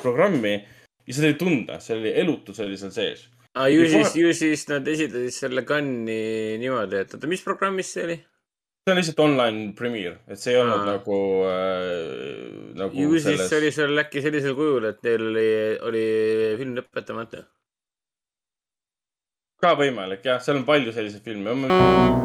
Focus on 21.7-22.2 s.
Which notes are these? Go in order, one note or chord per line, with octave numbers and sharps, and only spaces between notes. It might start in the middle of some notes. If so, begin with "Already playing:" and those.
Already playing: F#3
C2 C3
B1 B2